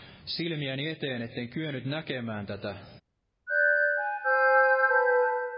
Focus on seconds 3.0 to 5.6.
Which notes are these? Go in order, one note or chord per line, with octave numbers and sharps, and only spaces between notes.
D5 F#6 G6
G#5
C5 G#5 E6 G6
B4 A5 G6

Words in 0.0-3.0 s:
silmiäni eteen, etten kyennyt näkemään tätä,